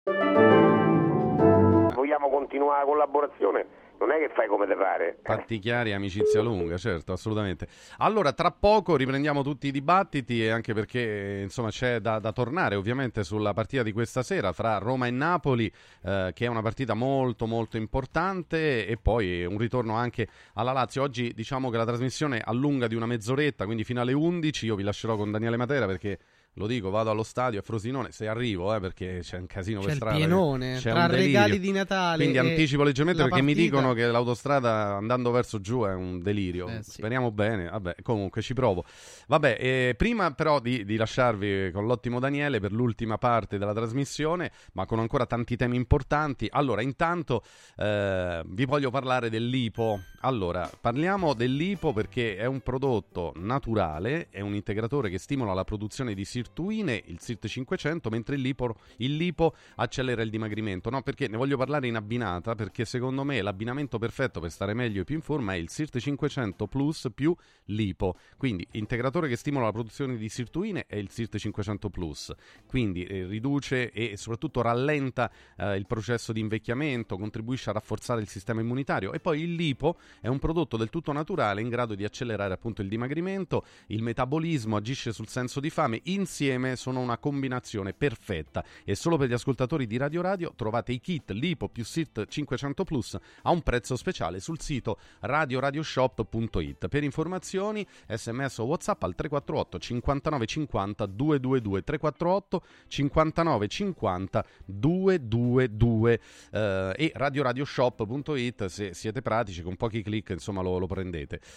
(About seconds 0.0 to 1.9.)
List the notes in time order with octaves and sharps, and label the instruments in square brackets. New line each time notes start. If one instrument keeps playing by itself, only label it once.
[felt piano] G3 [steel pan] D5
[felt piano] D4 [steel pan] E5
[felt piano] A2 [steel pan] A4 D5
[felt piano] E3 [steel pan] G4 C5
[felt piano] A2
E3
D3
D2
E1
[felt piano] G2 [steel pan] E4 A4
[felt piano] G1
[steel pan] E4